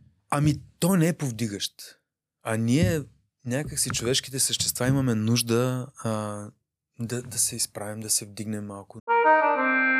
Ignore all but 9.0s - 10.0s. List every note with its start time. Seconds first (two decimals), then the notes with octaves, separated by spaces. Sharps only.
9.09 A#4
9.25 D#4
9.42 D4
9.57 C4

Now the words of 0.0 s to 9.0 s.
Ами, той не е повдигащ. А ние, някакси човешките същества, имаме нужда а, да, да се изправим, да се вдигнем малко.